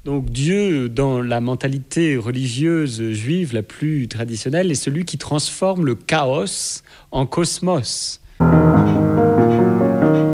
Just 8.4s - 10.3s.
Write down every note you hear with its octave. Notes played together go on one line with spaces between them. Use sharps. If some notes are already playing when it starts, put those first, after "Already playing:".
Already playing: E1 E2
D#3
G#2
D#3
A#3
A#2
F#3
C#4
D#3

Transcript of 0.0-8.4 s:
Donc Dieu, dans la mentalité religieuse juive la plus traditionnelle, est celui qui transforme le Chaos en Kosmos.